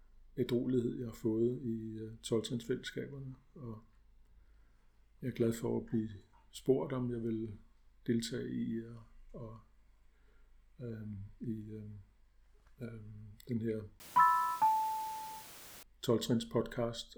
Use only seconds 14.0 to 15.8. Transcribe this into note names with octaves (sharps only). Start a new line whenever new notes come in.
B5 C6 E6 A6
A5